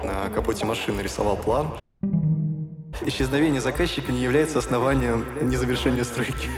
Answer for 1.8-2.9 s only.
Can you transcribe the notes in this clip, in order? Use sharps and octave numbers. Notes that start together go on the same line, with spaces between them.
G3
E3
D#3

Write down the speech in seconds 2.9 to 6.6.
Исчезновение заказчика не является основанием незавершения стройки.